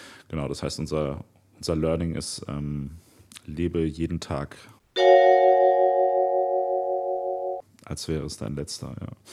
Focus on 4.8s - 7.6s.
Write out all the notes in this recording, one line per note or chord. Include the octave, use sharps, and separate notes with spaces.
F#4 A#4 C#5 F5 F#5 G#5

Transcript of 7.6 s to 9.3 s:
als wäre es dein letzter. Ja.